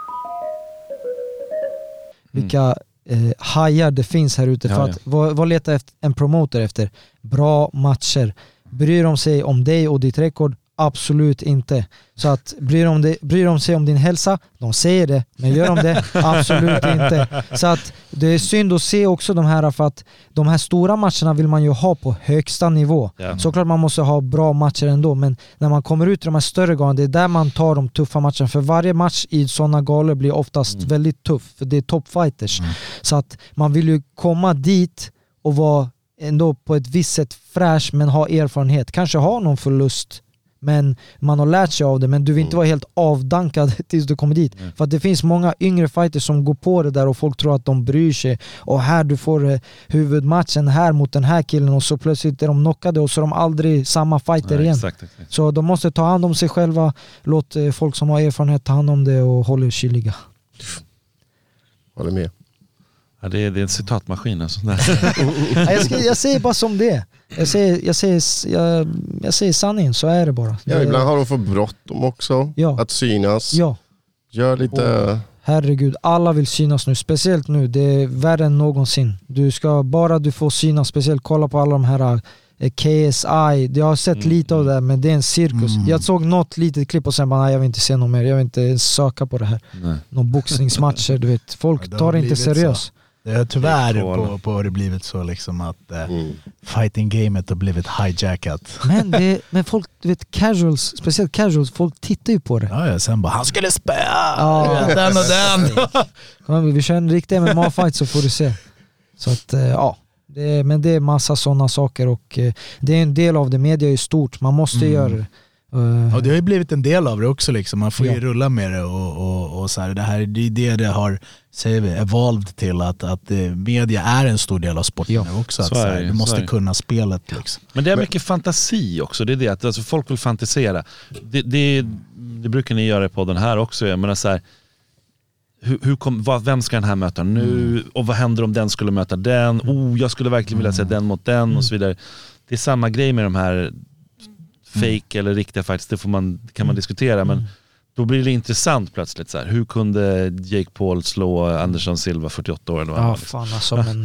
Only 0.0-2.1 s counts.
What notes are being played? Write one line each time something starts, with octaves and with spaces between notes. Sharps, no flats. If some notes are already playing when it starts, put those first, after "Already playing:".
Already playing: D#6
B5
F5
D#5
C#5
B4
C#5
C#5
D#5
C#5